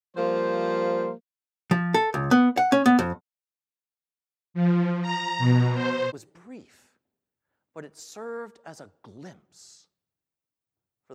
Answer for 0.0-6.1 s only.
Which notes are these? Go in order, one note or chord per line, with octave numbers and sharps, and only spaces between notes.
F3 G3 A#3 C5
F3
A4
C#2
B3
F#5
C#4
B3
F2
F3
A#5
B2
C5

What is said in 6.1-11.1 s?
was brief, but it served as a glimpse for